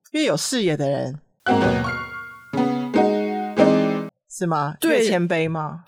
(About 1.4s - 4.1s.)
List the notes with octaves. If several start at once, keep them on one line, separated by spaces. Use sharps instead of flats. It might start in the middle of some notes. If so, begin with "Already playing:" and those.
G#2 A#3 C4 F#4 F#6
D#2 B2 F#3 B3
C#6 F6 C7
C#3 B3
G#3 D#4 F#4
E3 G#3 C4 D#4 D5